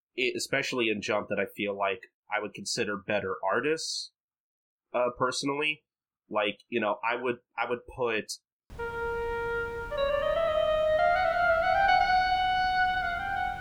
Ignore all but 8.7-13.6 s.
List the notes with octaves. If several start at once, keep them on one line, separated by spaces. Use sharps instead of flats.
A#4
D5
C#5
D5
D#5
E5
D#5
F5
F#5
E5
F5
E5
F#5
G5
F#5
F#5
F#5
F5
G5
F#5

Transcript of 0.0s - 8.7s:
especially in Jump, that I feel like I would consider better artists uh, personally. Like, you know, I would I would put,